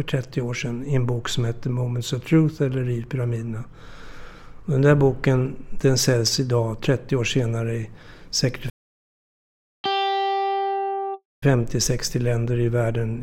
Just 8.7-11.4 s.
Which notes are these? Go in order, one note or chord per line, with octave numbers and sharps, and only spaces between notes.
G4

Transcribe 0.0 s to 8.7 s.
30 år sedan, i en bok som hette Moments of Truth eller Riv pyramiderna. Den där boken den säljs idag, 30 år senare, i säkert